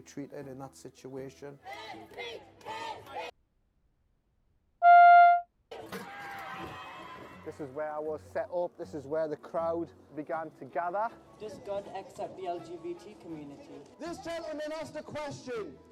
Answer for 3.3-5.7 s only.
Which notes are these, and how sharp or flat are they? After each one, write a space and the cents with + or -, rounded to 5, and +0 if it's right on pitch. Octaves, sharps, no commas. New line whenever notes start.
F5 +0